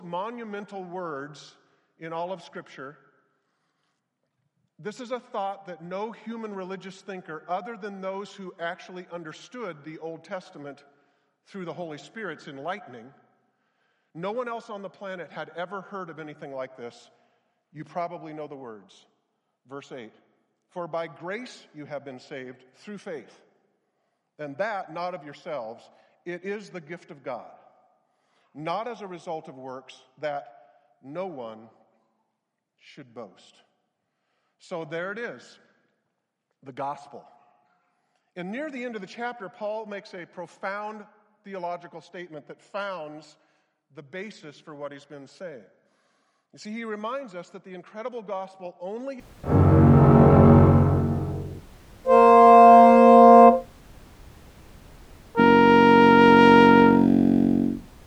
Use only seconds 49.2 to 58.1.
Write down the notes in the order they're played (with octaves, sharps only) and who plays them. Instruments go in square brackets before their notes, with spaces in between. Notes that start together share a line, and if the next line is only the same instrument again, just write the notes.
[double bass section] F#1 D#2
[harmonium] A#3 C5
[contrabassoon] F#1 [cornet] A#4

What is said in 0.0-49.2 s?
monumental words in all of Scripture this is a thought that no human religious thinker, other than those who actually understood the Old Testament through the Holy Spirit's enlightening, no one else on the planet had ever heard of anything like this. You probably know the words. Verse 8 For by grace you have been saved through faith, and that not of yourselves, it is the gift of God, not as a result of works, that no one should boast. So there it is the gospel. And near the end of the chapter, Paul makes a profound theological statement that founds the basis for what he's been saying. You see, he reminds us that the incredible gospel only